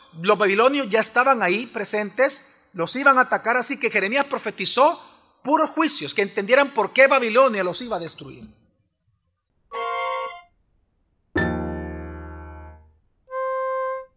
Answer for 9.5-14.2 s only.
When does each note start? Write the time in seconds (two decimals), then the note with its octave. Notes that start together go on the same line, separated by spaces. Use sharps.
9.74 A#4 C5 F5 C6 C#6
11.36 D#2 F3 A6
13.30 C5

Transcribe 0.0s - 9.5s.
los babilonios ya estaban ahí presentes, los iban a atacar, así que Jeremías profetizó puros juicios, que entendieran por qué Babilonia los iba a destruir.